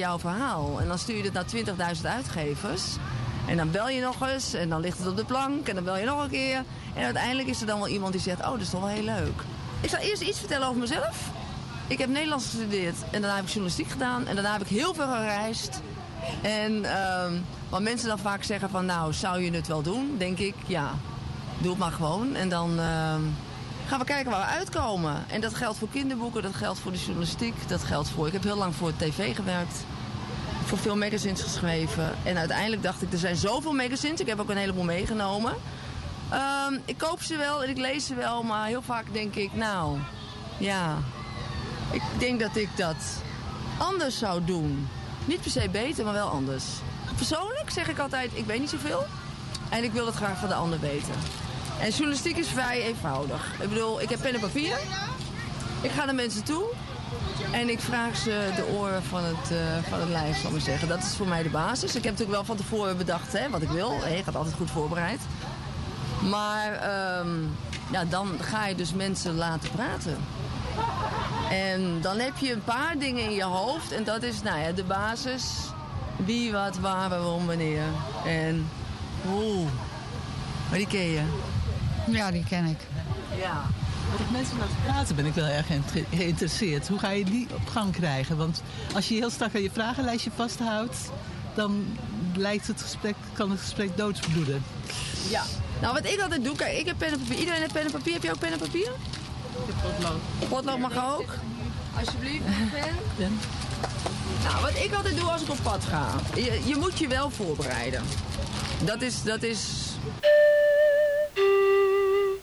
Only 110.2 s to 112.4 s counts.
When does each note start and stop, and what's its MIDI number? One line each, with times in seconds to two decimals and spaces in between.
110.23 111.22 74
111.36 112.32 67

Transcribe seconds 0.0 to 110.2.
jouw verhaal. En dan stuur je het naar 20.000 uitgevers. En dan bel je nog eens en dan ligt het op de plank en dan bel je nog een keer. En uiteindelijk is er dan wel iemand die zegt, oh, dat is toch wel heel leuk. Ik zal eerst iets vertellen over mezelf. Ik heb Nederlands gestudeerd en daarna heb ik journalistiek gedaan. En daarna heb ik heel veel gereisd. En ehm wat mensen dan vaak zeggen van, nou, zou je het wel doen? Denk ik, ja, doe het maar gewoon. En dan ehm, gaan we kijken waar we uitkomen. En dat geldt voor kinderboeken, dat geldt voor de journalistiek, dat geldt voor... Ik heb heel lang voor tv gewerkt, voor veel magazines geschreven. En uiteindelijk dacht ik, er zijn zoveel magazines. Ik heb ook een heleboel meegenomen. Ehm, ik koop ze wel en ik lees ze wel, maar heel vaak denk ik, nou, ja... Ik denk dat ik dat anders zou doen. Niet per se beter, maar wel anders. Persoonlijk zeg ik altijd, ik weet niet zoveel. En ik wil het graag van de ander weten. En journalistiek is vrij eenvoudig. Ik bedoel, ik heb pen en papier. Ik ga naar mensen toe. En ik vraag ze de oren van het, eh, van het lijf, zal ik maar zeggen. Dat is voor mij de basis. Ik heb natuurlijk wel van tevoren bedacht hè, wat ik wil. Je gaat altijd goed voorbereid. Maar ehm, ja, dan ga je dus mensen laten praten. En dan heb je een paar dingen in je hoofd. En dat is nou ja, de basis. Wie, wat, waar, waarom, wanneer. En oeh. Maar die ken je. Ja, die ken ik. Ja. Wat ik mensen laat praten ben ik wel erg ge- geïnteresseerd. Hoe ga je die op gang krijgen? Want als je heel strak aan je vragenlijstje vasthoudt, dan lijkt het gesprek, kan het gesprek doodsbloeden. Ja. Nou, wat ik altijd doe, kijk, ik heb pen en papier. Iedereen heeft pen en papier. Heb je ook pen en papier? Potlood. Potlood mag ook. Alsjeblieft, pen. Nou, wat ik altijd doe als ik op pad ga. Je, je moet je wel voorbereiden. Dat is, dat is